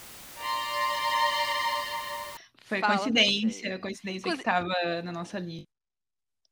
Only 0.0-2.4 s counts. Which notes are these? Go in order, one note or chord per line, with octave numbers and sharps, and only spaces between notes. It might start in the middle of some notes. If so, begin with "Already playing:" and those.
D5 A#5 C6